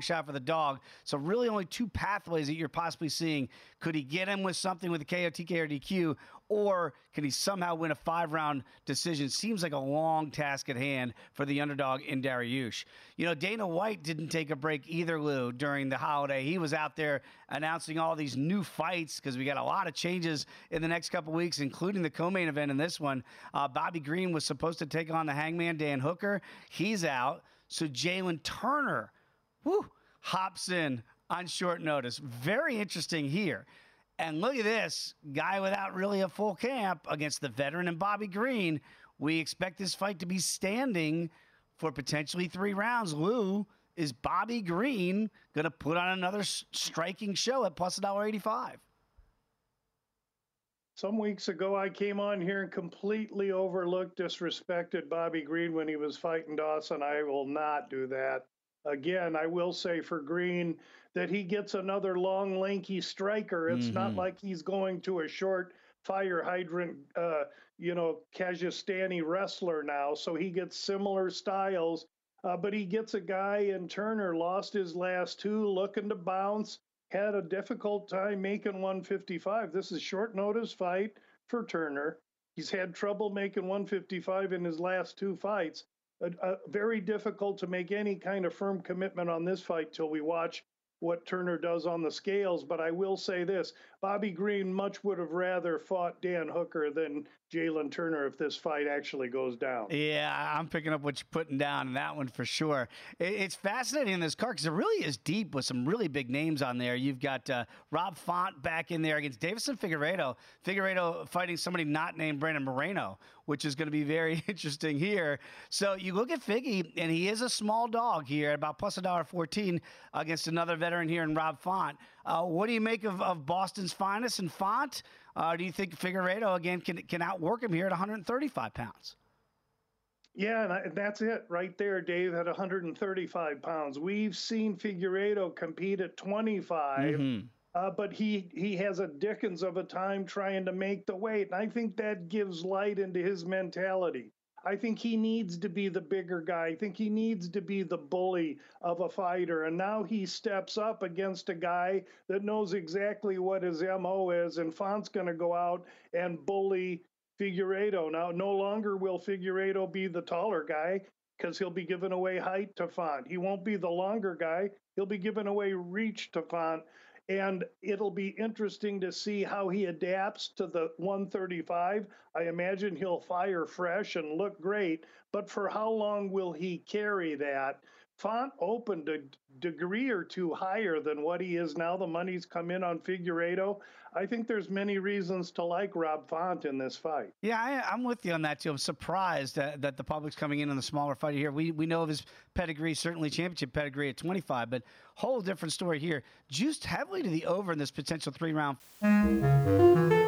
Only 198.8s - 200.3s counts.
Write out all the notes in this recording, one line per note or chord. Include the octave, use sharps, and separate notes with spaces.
G#3
C2
C#3
G2
F4
E3
A4